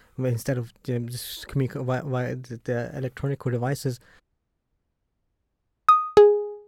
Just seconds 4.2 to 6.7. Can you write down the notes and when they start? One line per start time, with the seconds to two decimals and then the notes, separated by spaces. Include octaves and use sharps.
5.89 D#6
6.17 G#4